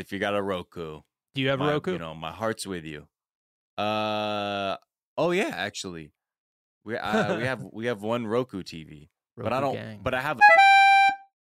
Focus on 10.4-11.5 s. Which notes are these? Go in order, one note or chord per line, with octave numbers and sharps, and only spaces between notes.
G#5
E5
G5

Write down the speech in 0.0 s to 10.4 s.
if you got a Roku. Do you have a My- Roku? You know, my heart's with you. Uh oh yeah, actually. We uh, we have we have one Roku TV. but I Roku don't gang. but I have